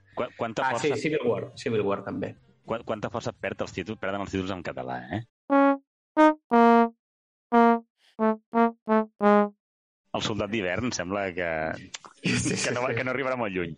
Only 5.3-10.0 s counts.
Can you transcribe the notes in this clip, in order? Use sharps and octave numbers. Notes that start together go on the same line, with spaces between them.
C#4
D#4
A#3
A#3
A3
A#3
A3
G#3